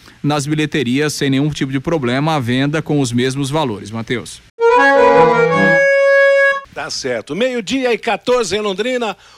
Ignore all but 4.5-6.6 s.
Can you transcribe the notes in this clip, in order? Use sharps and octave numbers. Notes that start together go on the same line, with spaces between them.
A#4
B4
C#4 C#5
A#3 B4
E3 B4
B4
E3 A#4
G2 C#5